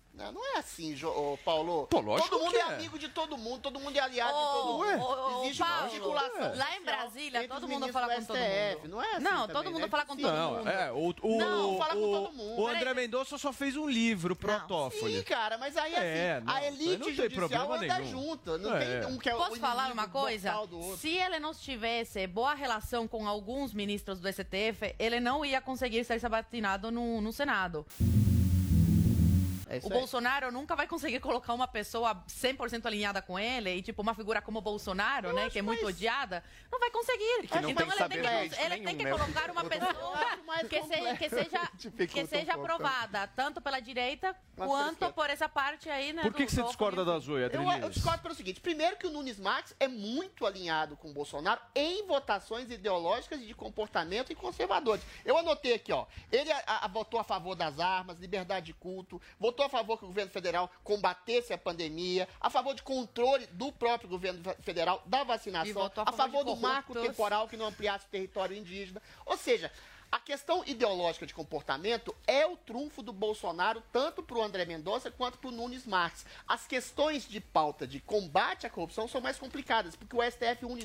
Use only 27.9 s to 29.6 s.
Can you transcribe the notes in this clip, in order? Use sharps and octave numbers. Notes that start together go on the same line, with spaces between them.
F#2 A#2
G#2 B2
F#2 A#2
F#2
F#2
E2 G#2
E2 G#2
F#2 A#2
E2 G#2
F#2